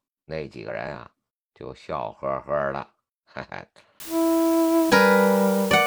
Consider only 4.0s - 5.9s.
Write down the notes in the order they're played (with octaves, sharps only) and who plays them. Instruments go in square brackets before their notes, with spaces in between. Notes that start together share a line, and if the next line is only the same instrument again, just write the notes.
[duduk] E4
[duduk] G3 [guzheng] A#4 B4 G#5
[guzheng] D5 F#5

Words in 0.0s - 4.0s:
那几个人啊就笑呵呵的，嘿嘿，